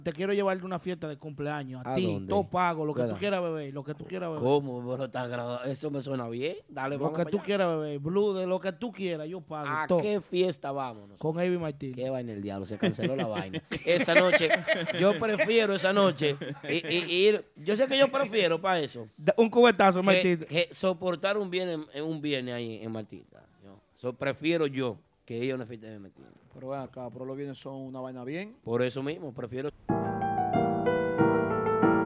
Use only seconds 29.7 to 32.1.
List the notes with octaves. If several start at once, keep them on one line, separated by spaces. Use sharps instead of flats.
A2 E3 G3 A#3 G#5
G5
G5
F#5
A2 E3 G3 A#3 F5
B4
A2 E3 G3 A#3 A#4
A#4
A4
A4
A2 E3 G3 A#3 A#4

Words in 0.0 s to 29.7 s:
te quiero llevar de una fiesta de cumpleaños. A, ¿A ti, todo pago, lo que tú quieras beber, lo que tú quieras beber. ¿Cómo? Pero está agradable. Eso me suena bien. Dale, Lo vamos que tú allá. quieras beber, blue, de lo que tú quieras, yo pago. ¿A todo. qué fiesta vámonos? Con Avi Martín. Qué vaina el diablo, se canceló la vaina. Esa noche, yo prefiero esa noche ir. Yo sé que yo prefiero para eso. Un cubetazo, que, Martín. que soportar un bien en, en un viernes ahí en Martita. Yo, so, prefiero yo que ir a una fiesta de. Pero ven acá, pero los bienes son una vaina bien. Por eso mismo, prefiero